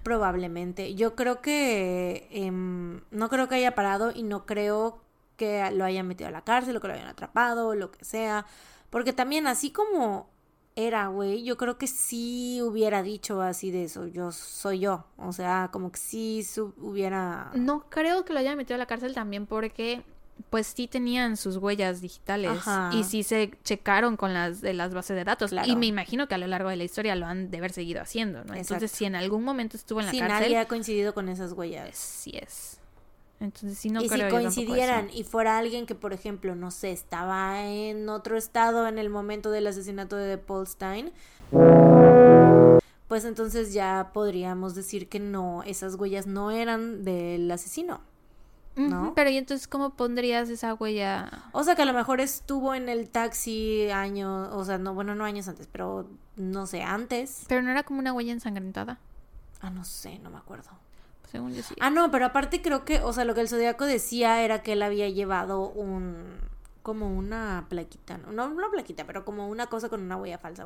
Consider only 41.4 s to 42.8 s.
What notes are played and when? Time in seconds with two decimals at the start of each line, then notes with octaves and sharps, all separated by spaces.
41.53 E2 C#3 E3
41.89 B3
42.25 E2 B2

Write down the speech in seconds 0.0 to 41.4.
Probablemente. Yo creo que em, no creo que haya parado y no creo que lo hayan metido a la cárcel o que lo hayan atrapado o lo que sea. Porque también así como era, güey, yo creo que sí hubiera dicho así de eso, yo soy yo. O sea, como que sí hubiera... No creo que lo hayan metido a la cárcel también porque pues sí tenían sus huellas digitales Ajá. y sí se checaron con las de las bases de datos. Claro. Y me imagino que a lo largo de la historia lo han de haber seguido haciendo, ¿no? Entonces, si en algún momento estuvo en la Sí, cárcel, nadie ha coincidido con esas huellas. sí es. Entonces, sí, no y si creo coincidieran y fuera alguien que, por ejemplo, no sé, estaba en otro estado en el momento del asesinato de Paul Stein,